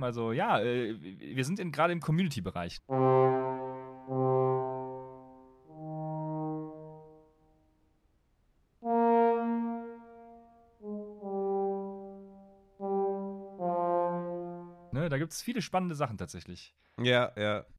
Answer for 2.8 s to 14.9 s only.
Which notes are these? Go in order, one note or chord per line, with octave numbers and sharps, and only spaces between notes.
C3
C3
D#3
A#3
G#3
G3
G3
F3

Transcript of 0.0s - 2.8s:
Also ja, äh, wir sind gerade im Community-Bereich.